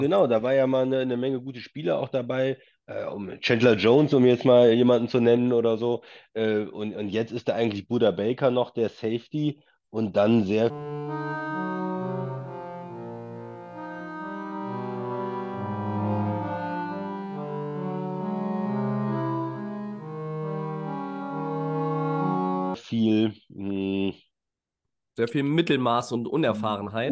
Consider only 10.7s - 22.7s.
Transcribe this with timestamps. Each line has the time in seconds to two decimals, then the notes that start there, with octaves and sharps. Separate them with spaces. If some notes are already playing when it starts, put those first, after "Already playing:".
Already playing: D3
11.08 D#4
11.52 F#3
11.96 C3
12.41 F3
12.85 A#2
13.30 F3
13.74 D#4
14.18 G3
14.63 B2
15.07 G3
15.52 G#2
15.96 F3
16.40 D4
16.85 G3
17.30 D3
17.74 F#3
18.18 G#3
18.62 C3
19.07 E4
19.51 G#3
19.96 D#3
20.40 G3
20.85 C#4
21.29 D#3
21.74 C#4
22.18 F#3